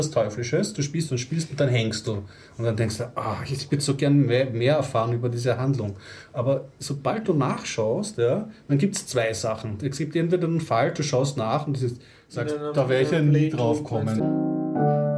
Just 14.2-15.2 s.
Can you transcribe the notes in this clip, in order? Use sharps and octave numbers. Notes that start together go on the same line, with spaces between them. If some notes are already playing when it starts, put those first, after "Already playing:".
Already playing: D#3 F#3 C4
D3 A3 D4 F#5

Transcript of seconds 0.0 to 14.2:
was Teuflisches. Du spielst und spielst und dann hängst du. Und dann denkst du, ah, ich würde so gern mehr, mehr erfahren über diese Handlung. Aber sobald du nachschaust, ja, dann gibt es zwei Sachen. Es gibt entweder einen Fall, du schaust nach und dieses, sagst, da wäre ich ja nie drauf kommen.